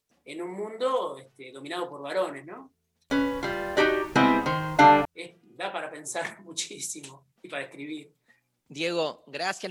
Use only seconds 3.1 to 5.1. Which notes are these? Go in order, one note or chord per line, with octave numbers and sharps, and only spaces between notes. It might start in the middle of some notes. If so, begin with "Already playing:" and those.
C#4 B4
G3 F4
D#4 F#4 G4 D5
G3 G#3 B3 C4 E4
D#3 C5
D3 G3 D4 F5 A5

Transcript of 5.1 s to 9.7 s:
Da para pensar muchísimo y para escribir. Diego, gracias.